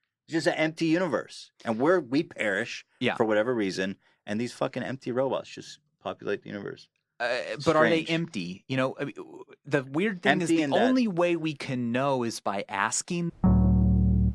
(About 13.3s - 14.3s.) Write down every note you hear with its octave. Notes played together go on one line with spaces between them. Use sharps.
C#2 A2 F#3